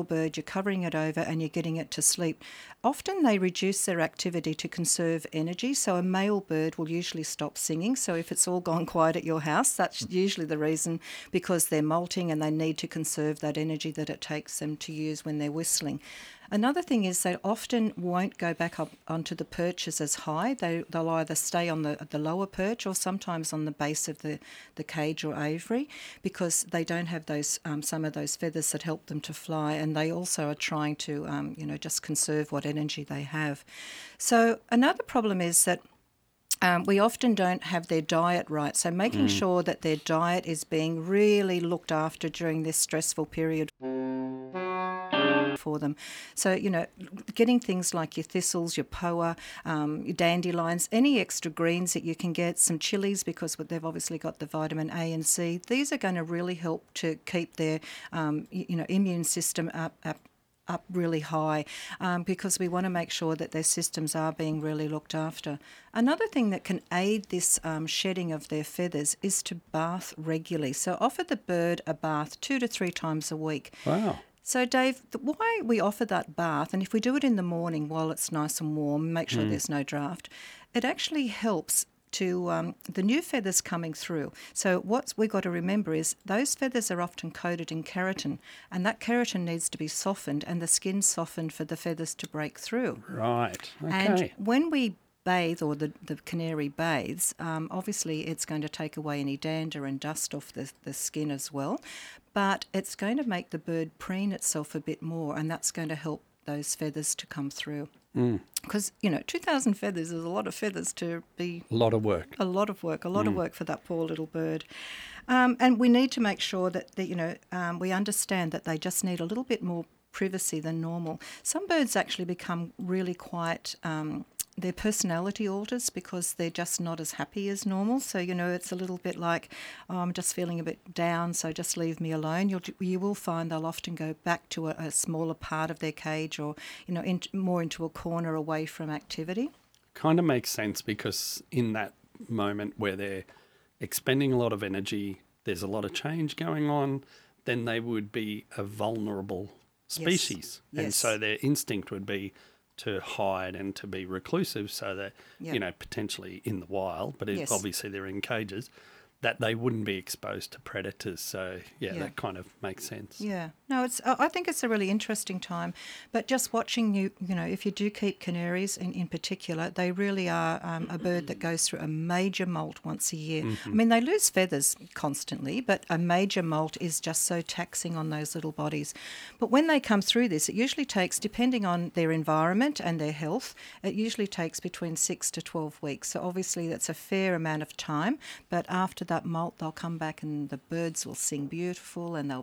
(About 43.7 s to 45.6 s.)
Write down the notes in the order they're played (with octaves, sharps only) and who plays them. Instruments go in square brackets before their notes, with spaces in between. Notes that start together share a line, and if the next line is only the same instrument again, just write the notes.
[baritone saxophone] C3
F#3
[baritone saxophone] C#3 [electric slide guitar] D4 G4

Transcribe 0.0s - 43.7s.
bird, you're covering it over and you're getting it to sleep. Often they reduce their activity to conserve energy. So a male bird will usually stop singing. So if it's all gone quiet at your house, that's usually the reason because they're molting and they need to conserve that energy that it takes them to use when they're whistling. Another thing is they often won't go back up onto the perches as high. They, they'll either stay on the, the lower perch or sometimes on the base of the, the cage or aviary because they don't have those um, some of those feathers that help them to fly, and they also are trying to um, you know just conserve what energy they have. So another problem is that um, we often don't have their diet right. So making sure that their diet is being really looked after during this stressful period